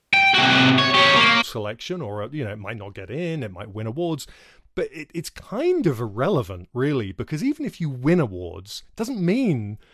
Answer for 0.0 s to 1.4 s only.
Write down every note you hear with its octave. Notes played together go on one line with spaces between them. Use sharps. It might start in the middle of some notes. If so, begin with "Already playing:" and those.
G5
C3 F#4
C#5
G4 C#5
A#3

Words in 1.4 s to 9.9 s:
selection, or you know, it might not get in, it might win awards. But it, it's kind of irrelevant, really, because even if you win awards, doesn't mean